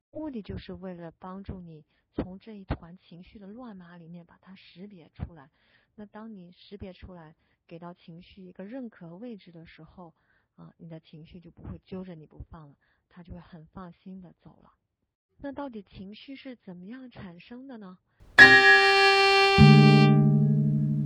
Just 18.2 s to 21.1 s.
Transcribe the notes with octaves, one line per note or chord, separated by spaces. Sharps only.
G4 G#6 A#6
D3 G#3 A3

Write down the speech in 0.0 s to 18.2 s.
目的就是为了帮助你从这一团情绪的乱麻里面把它识别出来。那当你识别出来，给到情绪一个认可位置的时候，啊，你的情绪就不会揪着你不放了，它就会很放心的走了。那到底情绪是怎么样产生的呢？